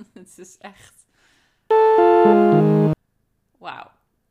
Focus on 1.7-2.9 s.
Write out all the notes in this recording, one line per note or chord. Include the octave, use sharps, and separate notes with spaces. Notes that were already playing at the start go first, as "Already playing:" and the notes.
A4
F4
G#3
D#3